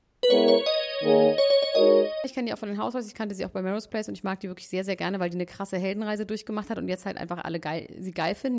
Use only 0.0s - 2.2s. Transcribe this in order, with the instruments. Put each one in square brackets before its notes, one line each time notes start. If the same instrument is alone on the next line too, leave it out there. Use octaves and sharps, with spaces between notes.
[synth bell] B4
[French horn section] G#3 B3 E4 A#4 [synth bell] C#5
[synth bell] C#5
D#5
[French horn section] D#3 A#3 D#4 G#4 C#5
[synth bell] C#5
C#5
C#5
[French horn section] G#3 D#4 F#4 A#4 C#5 [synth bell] D#5